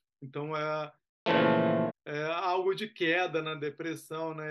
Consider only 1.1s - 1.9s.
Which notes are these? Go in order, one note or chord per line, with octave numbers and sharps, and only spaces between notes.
A#2 C#3 E3 F3 A3